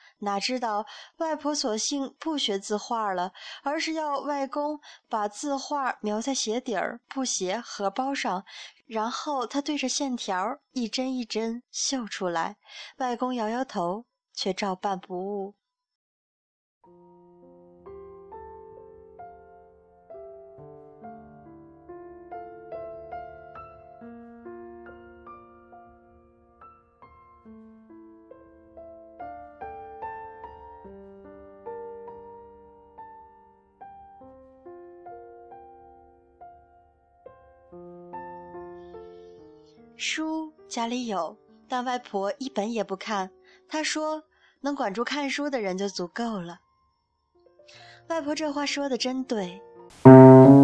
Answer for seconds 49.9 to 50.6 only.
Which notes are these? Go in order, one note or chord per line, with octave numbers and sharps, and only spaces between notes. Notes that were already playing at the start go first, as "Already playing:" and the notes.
C3
C#3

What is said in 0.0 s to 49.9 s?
哪知道外婆索性不学字画了，而是要外公把字画描在鞋底儿、布鞋、荷包上，然后他对着线条一针一针绣出来。外公摇摇头，却照办不误。家里有，但外婆一本也不看。她说：“能管住看书的人就足够了。”外婆这话说的真对，